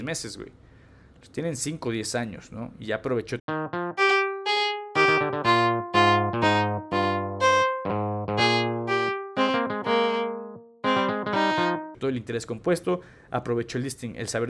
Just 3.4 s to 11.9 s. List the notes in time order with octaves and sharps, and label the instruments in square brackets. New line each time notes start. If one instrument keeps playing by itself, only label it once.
[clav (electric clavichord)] D#3
F3
[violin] G4
G#4
[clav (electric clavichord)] D#3 [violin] G4
[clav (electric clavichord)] D#3
D3
D3
[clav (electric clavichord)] A#2 [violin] F4
[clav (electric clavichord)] G#2 [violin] F4
[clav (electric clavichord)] A#2
[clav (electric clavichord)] G#2 [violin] D#4
[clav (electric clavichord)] G2 [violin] F4
[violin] C5
[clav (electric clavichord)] G2
G#2
G#2
[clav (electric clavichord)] A#2 [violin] G#4
[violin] G4
[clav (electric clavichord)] G#3 [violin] C4
[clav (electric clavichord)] A#3
G#3
[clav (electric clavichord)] G#3 [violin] A#3
[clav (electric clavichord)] G#3 [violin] C4
[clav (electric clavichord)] G3
G#3
G#3
[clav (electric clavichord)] G3 [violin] D#4
[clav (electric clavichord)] F3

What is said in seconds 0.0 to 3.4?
meses, güey tienen 5 o 10 años, ¿no? Y ya aprovechó